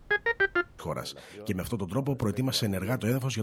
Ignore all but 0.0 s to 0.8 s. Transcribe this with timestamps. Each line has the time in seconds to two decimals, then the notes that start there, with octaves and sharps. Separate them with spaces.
0.11 G#4
0.26 A#4
0.40 G4
0.56 F4